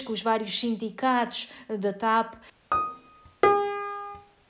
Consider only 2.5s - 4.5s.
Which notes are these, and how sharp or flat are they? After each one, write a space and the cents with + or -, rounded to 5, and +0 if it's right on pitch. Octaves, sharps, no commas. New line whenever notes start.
D#6 +0
G#4 -40